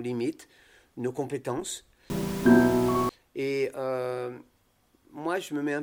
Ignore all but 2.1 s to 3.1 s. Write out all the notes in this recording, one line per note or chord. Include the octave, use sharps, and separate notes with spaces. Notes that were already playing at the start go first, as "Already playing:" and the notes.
Already playing: C#3 E3 G3 B3
B2 F#3 B3 E4 G6
C#6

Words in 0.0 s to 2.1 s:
limites, nos compétences.